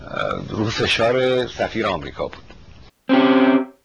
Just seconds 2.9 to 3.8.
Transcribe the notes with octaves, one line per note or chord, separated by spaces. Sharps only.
C4 C#4 G4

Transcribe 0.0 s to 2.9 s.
رو فشار سفیر آمریکا بود.